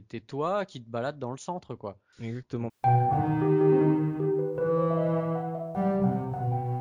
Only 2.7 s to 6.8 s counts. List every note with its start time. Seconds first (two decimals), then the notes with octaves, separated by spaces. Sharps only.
2.84 B2 G5
3.12 D#3 F#5
3.42 G4
3.61 G4
3.72 C4
3.81 D#4
4.20 G4
4.39 B4
4.58 E3 B4
4.77 C5
4.90 E5
4.98 D#5
5.17 E5
5.35 F#5
5.55 E5
5.75 G3 F#5
6.04 C3 F#5
6.33 B2 F#5
6.52 G5